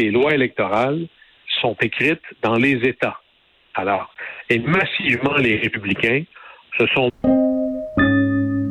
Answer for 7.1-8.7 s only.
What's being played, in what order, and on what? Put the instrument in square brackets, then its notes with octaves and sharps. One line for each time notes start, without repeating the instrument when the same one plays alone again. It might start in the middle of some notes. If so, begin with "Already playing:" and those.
[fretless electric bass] C4 [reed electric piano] D#5
[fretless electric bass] G#2 [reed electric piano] C#4 D#6 A6